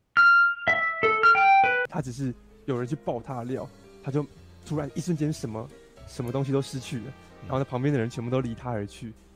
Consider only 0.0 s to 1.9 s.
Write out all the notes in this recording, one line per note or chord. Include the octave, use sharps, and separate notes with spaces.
F6
E5
A4
F6
G5
B4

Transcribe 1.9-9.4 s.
他只是。有人去爆他的料，他就突然一瞬间什么什么东西都失去了，然后他，旁边的人全部都离他而去，